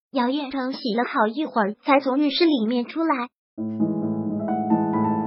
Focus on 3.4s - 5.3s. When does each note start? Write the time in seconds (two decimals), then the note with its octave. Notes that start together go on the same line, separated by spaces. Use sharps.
3.58 A2
3.80 E3 G#3
4.02 A2
4.25 E3 G#3
4.39 E5
4.48 A2 F#5
4.70 E3 G#3 A5
4.93 A2 B5
5.04 A5